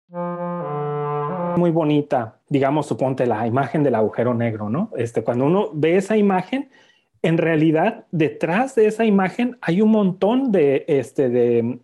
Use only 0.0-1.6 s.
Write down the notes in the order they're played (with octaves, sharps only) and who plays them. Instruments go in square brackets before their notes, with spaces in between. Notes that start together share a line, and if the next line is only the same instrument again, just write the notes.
[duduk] F3
F3
D3
F#3
F3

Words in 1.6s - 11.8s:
muy bonita, digamos, suponte la imagen del agujero negro, ¿no? Este, cuando uno ve esa imagen, en realidad detrás de esa imagen hay un montón de, este, de,